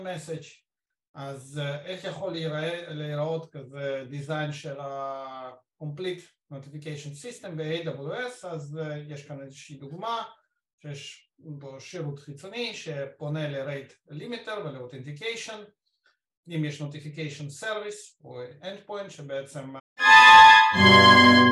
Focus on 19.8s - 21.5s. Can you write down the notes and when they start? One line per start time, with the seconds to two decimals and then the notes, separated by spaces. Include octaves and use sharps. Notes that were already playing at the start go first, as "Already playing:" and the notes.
20.03 A5 B5 C6 D#6 G#6 A6
20.76 G2 B2 C6 G#6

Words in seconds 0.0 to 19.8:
Message, אז איך יכול להיראה, להיראות כזה דיזיין של ה-Complete Notification System ב-AWS, אז יש כאן איזושהי דוגמה שיש בו שירות חיצוני שפונה ל-Rate Limiter ול-Authentication, אם יש Notification Service או Endpoint שבעצם